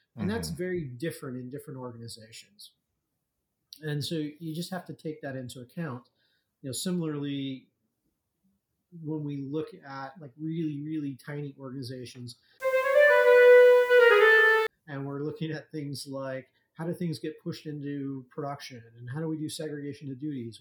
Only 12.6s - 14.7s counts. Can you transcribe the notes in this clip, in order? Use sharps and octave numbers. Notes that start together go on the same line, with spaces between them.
C5
C5
C#5
D5
B4
B4
B4
A#4
G#4
A4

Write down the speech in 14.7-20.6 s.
and we're looking at things like how do things get pushed into production and how do we do segregation of duties?